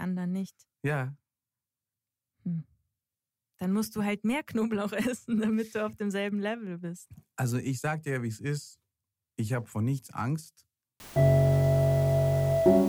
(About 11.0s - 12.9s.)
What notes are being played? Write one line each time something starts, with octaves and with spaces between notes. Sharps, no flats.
F#1 E5
F#3 G3 C#4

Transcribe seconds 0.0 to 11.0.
anderen nicht. Ja. Hm. Dann musst du halt mehr Knoblauch essen, damit du auf demselben Level bist. Also ich sag dir, wie es ist. Ich habe vor nichts Angst,